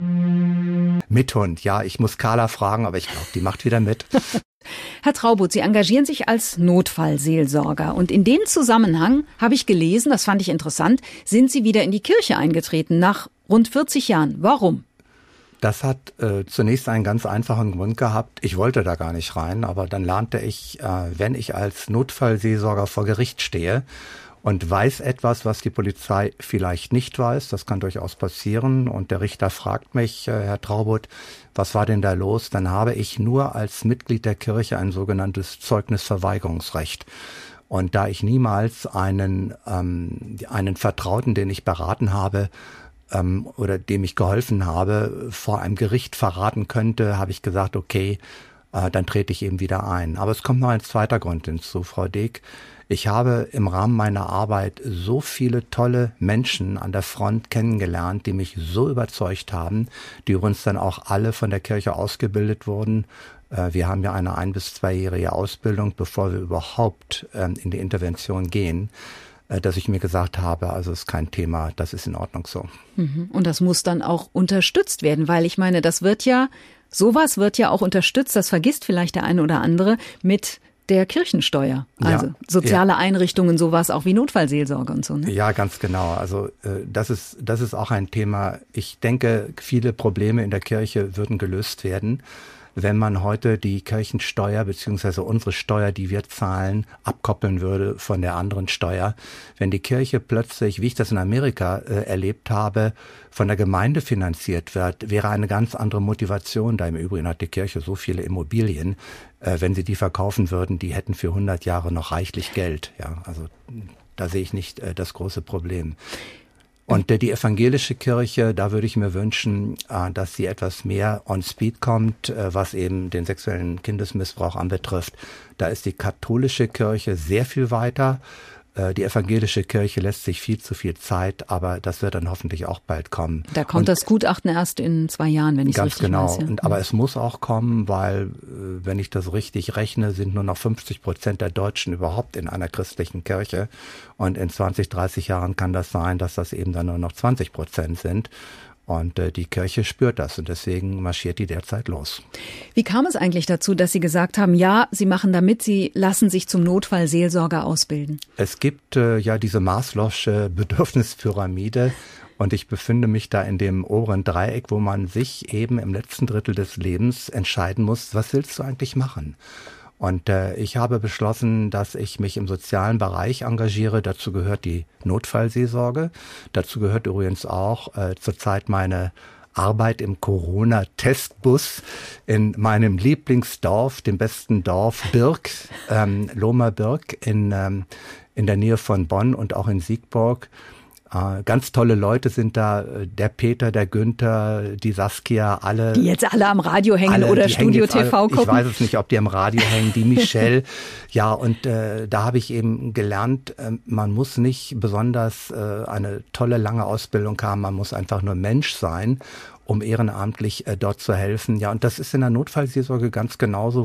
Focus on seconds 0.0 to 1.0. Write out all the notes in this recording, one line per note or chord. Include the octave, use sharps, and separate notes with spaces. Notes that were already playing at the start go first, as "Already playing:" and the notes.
Already playing: F3
F3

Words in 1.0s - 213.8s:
Mit Hund, ja. Ich muss Carla fragen, aber ich glaube, die macht wieder mit. Herr Traubut, Sie engagieren sich als Notfallseelsorger. Und in dem Zusammenhang habe ich gelesen, das fand ich interessant, sind Sie wieder in die Kirche eingetreten nach rund 40 Jahren. Warum? Das hat äh, zunächst einen ganz einfachen Grund gehabt. Ich wollte da gar nicht rein, aber dann lernte ich, äh, wenn ich als Notfallseelsorger vor Gericht stehe und weiß etwas, was die Polizei vielleicht nicht weiß, das kann durchaus passieren, und der Richter fragt mich, äh, Herr Traubut, was war denn da los? Dann habe ich nur als Mitglied der Kirche ein sogenanntes Zeugnisverweigerungsrecht. Und da ich niemals einen, ähm, einen Vertrauten, den ich beraten habe, ähm, oder dem ich geholfen habe, vor einem Gericht verraten könnte, habe ich gesagt, okay, äh, dann trete ich eben wieder ein. Aber es kommt noch ein zweiter Grund hinzu, Frau Deck. Ich habe im Rahmen meiner Arbeit so viele tolle Menschen an der Front kennengelernt, die mich so überzeugt haben, die übrigens dann auch alle von der Kirche ausgebildet wurden. Äh, wir haben ja eine ein- bis zweijährige Ausbildung, bevor wir überhaupt ähm, in die Intervention gehen. Äh, dass ich mir gesagt habe, also ist kein Thema, das ist in Ordnung so. Mhm. Und das muss dann auch unterstützt werden, weil ich meine, das wird ja, sowas wird ja auch unterstützt, das vergisst vielleicht der eine oder andere, mit der Kirchensteuer. Also ja, soziale ja. Einrichtungen, sowas auch wie Notfallseelsorge und so. Ne? Ja, ganz genau. Also äh, das ist das ist auch ein Thema. Ich denke, viele Probleme in der Kirche würden gelöst werden wenn man heute die Kirchensteuer beziehungsweise unsere Steuer, die wir zahlen, abkoppeln würde von der anderen Steuer. Wenn die Kirche plötzlich, wie ich das in Amerika äh, erlebt habe, von der Gemeinde finanziert wird, wäre eine ganz andere Motivation. Da im Übrigen hat die Kirche so viele Immobilien. Äh, wenn sie die verkaufen würden, die hätten für 100 Jahre noch reichlich Geld. Ja, also da sehe ich nicht äh, das große Problem. Und die evangelische Kirche, da würde ich mir wünschen, äh, dass sie etwas mehr on speed kommt, äh, was eben den sexuellen Kindesmissbrauch anbetrifft. Da ist die katholische Kirche sehr viel weiter. Äh, die evangelische Kirche lässt sich viel zu viel Zeit, aber das wird dann hoffentlich auch bald kommen. Da kommt und das Gutachten erst in zwei Jahren, wenn ich es richtig genau. weiß. Ganz genau. Aber es muss auch kommen, weil, äh, wenn ich das richtig rechne, sind nur noch 50 Prozent der Deutschen überhaupt in einer christlichen Kirche. Und in 20, 30 Jahren kann das sein, dass das eben dann nur noch 20 Prozent sind. Und äh, die Kirche spürt das und deswegen marschiert die derzeit los. Wie kam es eigentlich dazu, dass Sie gesagt haben, ja, Sie machen damit, Sie lassen sich zum Notfallseelsorger ausbilden? Es gibt äh, ja diese Maslow'sche Bedürfnispyramide und ich befinde mich da in dem oberen Dreieck, wo man sich eben im letzten Drittel des Lebens entscheiden muss, was willst du eigentlich machen? Und äh, ich habe beschlossen, dass ich mich im sozialen Bereich engagiere. Dazu gehört die Notfallseelsorge. Dazu gehört übrigens auch äh, zurzeit meine Arbeit im Corona-Testbus in meinem Lieblingsdorf, dem besten Dorf Birk, ähm, Loma Birk in, ähm, in der Nähe von Bonn und auch in Siegburg. Äh, ganz tolle Leute sind da, äh, der Peter, der Günther, die Saskia, alle. Die jetzt alle am Radio hängen alle, oder Studio TV alle, gucken. Ich weiß es nicht, ob die am Radio hängen, die Michelle. ja, und äh, da habe ich eben gelernt, äh, man muss nicht besonders äh, eine tolle, lange Ausbildung haben, man muss einfach nur Mensch sein um ehrenamtlich äh, dort zu helfen. Ja, und das ist in der Notfallseelsorge ganz genauso.